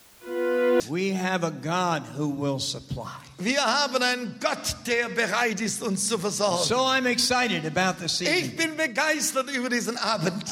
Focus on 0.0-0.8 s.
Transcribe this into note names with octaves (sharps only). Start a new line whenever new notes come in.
B3 F4 B4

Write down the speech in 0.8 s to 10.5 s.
We have a God who will supply. Wir haben einen Gott, der bereit ist, uns zu versorgen. So I'm excited about this Ich evening. bin begeistert über diesen Abend.